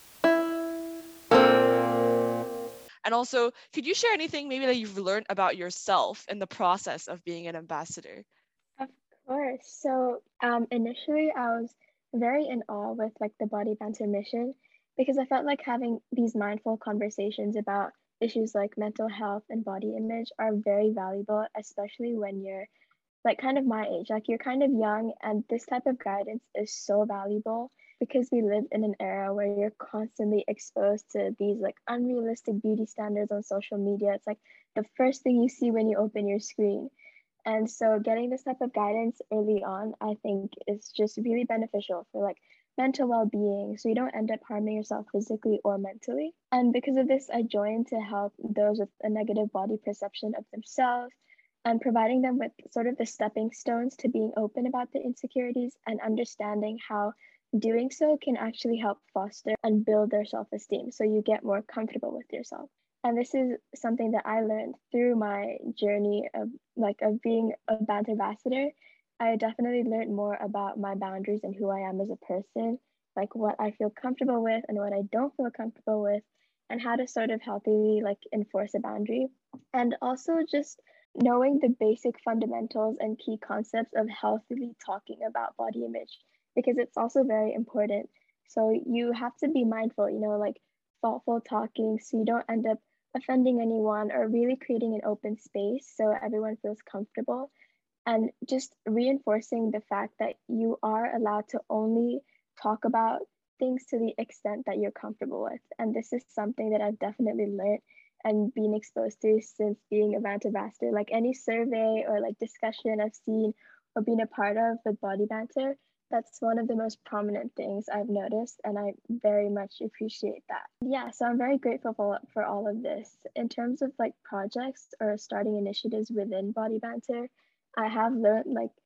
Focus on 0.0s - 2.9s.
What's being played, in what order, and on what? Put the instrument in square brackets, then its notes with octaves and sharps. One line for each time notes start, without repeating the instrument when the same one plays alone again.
[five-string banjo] E4
[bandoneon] A#2 [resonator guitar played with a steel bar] A#3 C4 [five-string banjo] A4 A#4 C5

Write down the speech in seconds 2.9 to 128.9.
And also could you share anything maybe that you've learned about yourself in the process of being an ambassador course. So um, initially, I was very in awe with like the Body Banter mission because I felt like having these mindful conversations about issues like mental health and body image are very valuable, especially when you're like kind of my age, like you're kind of young, and this type of guidance is so valuable because we live in an era where you're constantly exposed to these like unrealistic beauty standards on social media. It's like the first thing you see when you open your screen. And so getting this type of guidance early on, I think is just really beneficial for like mental well-being. So you don't end up harming yourself physically or mentally. And because of this, I joined to help those with a negative body perception of themselves and providing them with sort of the stepping stones to being open about the insecurities and understanding how doing so can actually help foster and build their self-esteem. So you get more comfortable with yourself and this is something that I learned through my journey of like of being a banter ambassador. I definitely learned more about my boundaries and who I am as a person, like what I feel comfortable with and what I don't feel comfortable with, and how to sort of healthily like enforce a boundary. And also just knowing the basic fundamentals and key concepts of healthily talking about body image, because it's also very important. So you have to be mindful, you know, like thoughtful talking so you don't end up offending anyone or really creating an open space so everyone feels comfortable and just reinforcing the fact that you are allowed to only talk about things to the extent that you're comfortable with. And this is something that I've definitely learned and been exposed to since being a Banter ambassador. Like any survey or like discussion I've seen or been a part of with body banter, that's one of the most prominent things I've noticed, and I very much appreciate that. Yeah, so I'm very grateful for, for all of this. In terms of like projects or starting initiatives within Body Banter, I have learned like